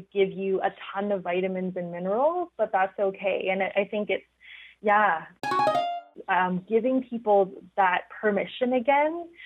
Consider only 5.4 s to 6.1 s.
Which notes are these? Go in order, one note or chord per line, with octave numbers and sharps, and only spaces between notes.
G#5
F#4
G#5
D#5
F5